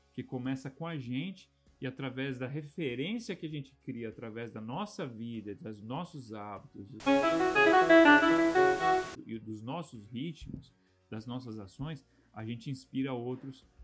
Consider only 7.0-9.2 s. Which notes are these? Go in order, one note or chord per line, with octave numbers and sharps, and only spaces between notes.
C#3 C#4
E4
E3
F#4
C#3 G#4
E4
F#4
E3
E4
C#3 D4
E4
E3
E4
C#3 F#4
E3 F#4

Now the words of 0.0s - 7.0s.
que começa com a gente e através da referência que a gente cria, através da nossa vida, dos nossos hábitos